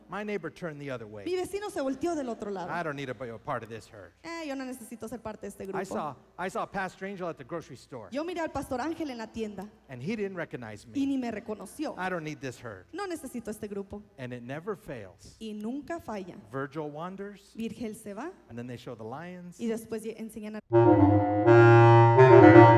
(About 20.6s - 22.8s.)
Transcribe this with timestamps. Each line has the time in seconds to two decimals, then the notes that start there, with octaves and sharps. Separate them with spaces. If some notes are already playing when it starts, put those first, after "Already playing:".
20.73 A#2
20.85 G#2
20.97 G2
21.08 G#2
21.45 A#2
22.17 C3
22.30 A#2
22.41 G#2
22.53 A#2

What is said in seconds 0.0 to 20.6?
my neighbor turned the other Mi way. vecino se volteó del otro I lado. don't need to be a part of this herd. Eh, yo no necesito ser parte de este I grupo. saw, I saw Pastor Angel at the grocery store, Yo miré al pastor Ángel en la tienda and he didn't recognize y me. ni me reconoció. I don't need this herd. No necesito este grupo. And it never fails. y nunca falla. Virgil wanders, Virgil se va and then they show the lions, y después enseñan a